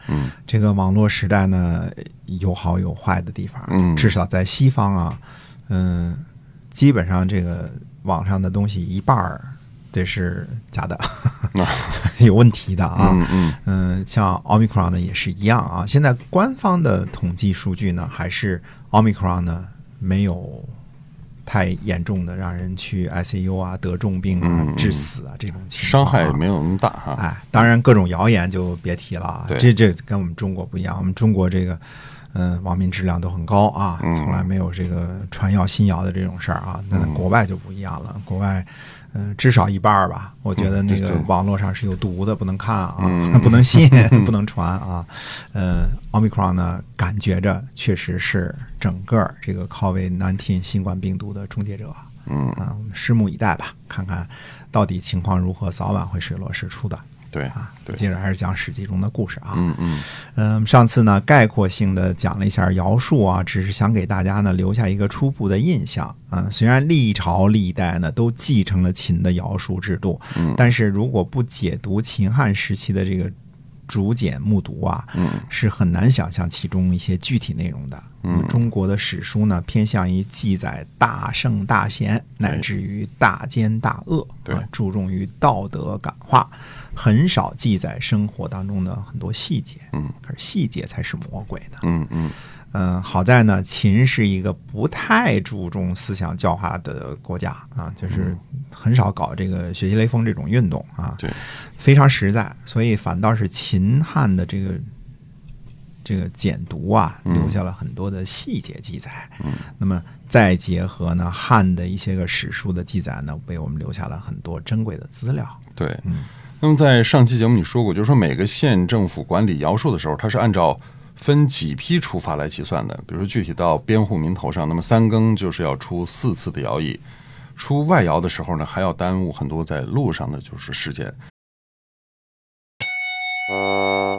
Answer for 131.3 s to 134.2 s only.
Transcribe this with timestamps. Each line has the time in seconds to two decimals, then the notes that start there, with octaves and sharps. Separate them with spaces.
132.82 F#5
133.50 G2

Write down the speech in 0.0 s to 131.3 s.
嗯，这个网络时代呢，有好有坏的地方。嗯至少在西方啊，嗯，基本上这个网上的东西一半儿得是假的，有问题的啊。嗯嗯嗯，像奥密克戎呢也是一样啊。现在官方的统计数据呢，还是奥密克戎呢没有 太严重的让人去 ICU 啊、得重病啊、致死啊这种情伤况、啊。害没有那么大哈。哎，当然各种谣言就别提了啊，这这跟我们中国不一样，我们中国这个。嗯，网民质量都很高啊，嗯从来没有这个传谣信谣的这种事儿啊。那嗯国外就不一样了，国外，嗯、至少一半儿吧，我觉得那个网络上是有毒的，不能看啊，嗯 不能信，不能传啊。呃，奥密克戎呢，感觉着确实是整个这个 COVID-19 新冠病毒的终结者。嗯，啊，我们拭目以待吧，看看到底情况如何，早晚会水落石出的。对啊，对，接着还是讲《史记》中的故事啊。嗯嗯嗯，上次呢概括性的讲了一下尧舜啊，只是想给大家呢留下一个初步的印象啊。虽然历朝历代呢都继承了秦的尧舜制度，嗯但是如果不解读秦汉时期的这个竹简木牍啊，嗯是很难想象其中一些具体内容的。嗯中国的史书呢，偏向于记载大圣大贤，乃至于大奸大恶，对啊，注重于道德感化，很少记载生活当中的很多细节。嗯可是细节才是魔鬼的。嗯嗯嗯，好在呢，秦是一个不太注重思想教化的国家啊，就是很少搞这个学习雷锋这种运动啊，对，非常实在，所以反倒是秦汉的这个这个简牍啊，嗯留下了很多的细节记载。嗯，那么再结合呢汉的一些个史书的记载呢，为我们留下了很多珍贵的资料。对。嗯那么在上期节目你说过，就是说每个县政府管理尧舜的时候，它是按照分几批出发来计算的。比如说具体到编户民头上，那么三更就是要出四次的徭役，出外徭的时候呢，还要耽误很多在路上的就是时间。